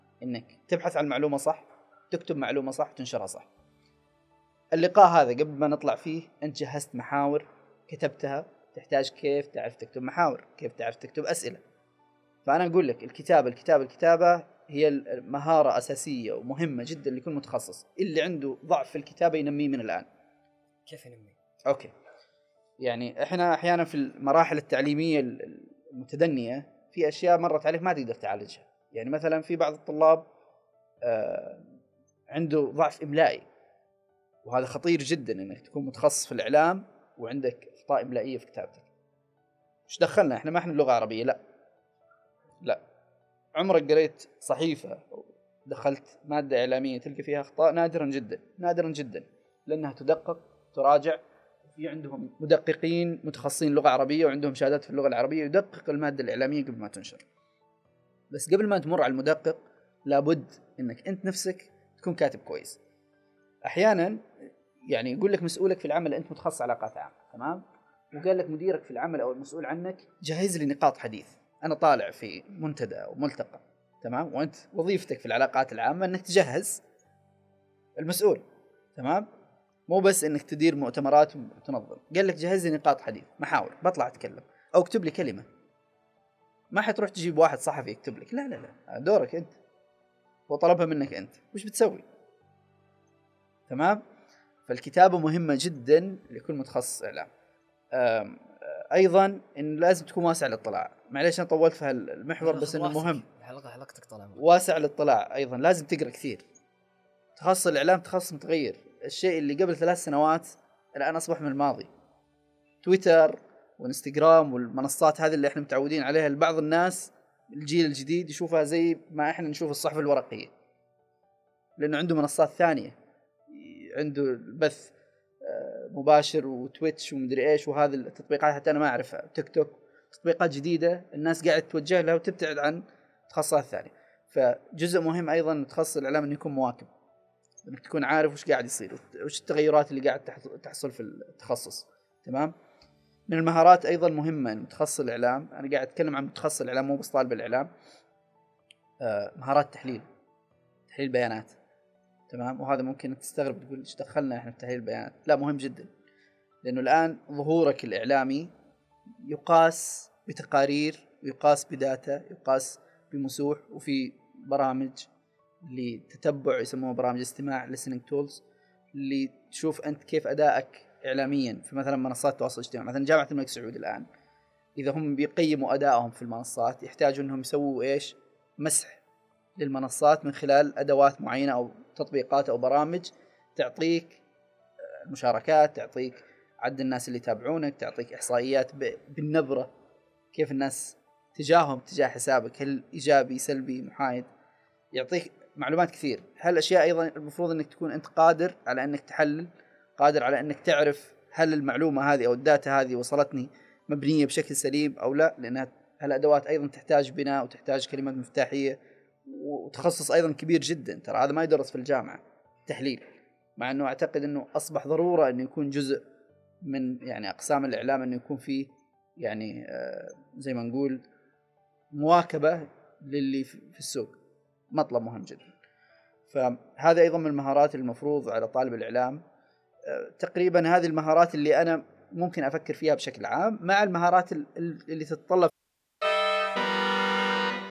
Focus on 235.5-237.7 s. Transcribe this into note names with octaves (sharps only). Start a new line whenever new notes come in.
G3 A4 D#5 E5
F3 G3 B3 A#4 B4